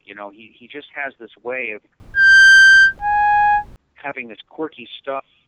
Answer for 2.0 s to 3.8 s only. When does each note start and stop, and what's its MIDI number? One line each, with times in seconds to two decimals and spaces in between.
2.17 2.88 91
3.02 3.58 80